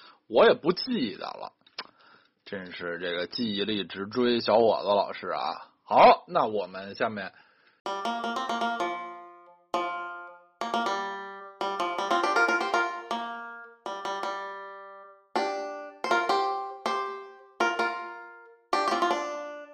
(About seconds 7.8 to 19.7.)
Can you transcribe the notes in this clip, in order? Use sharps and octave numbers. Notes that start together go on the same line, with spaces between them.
G3
A#3
A#3
C4
A#3
A#3
F3
F3
A#3
A#3
G3
G3
F3
G3
C4 F4
D4 G4
F4 A#4
F4 A#4
G4 C5
F4 A#4
A#3
G3
G3
G3
D4 G4
C5
F4 A#4
G4 C5
G4 C5
F4 A#4
F4 A#4
D4 G4
G4
C4 F4
F4
D4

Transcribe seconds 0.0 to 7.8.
我也不记得了，真是这个记忆力直追小伙子老师啊！好，那我们下面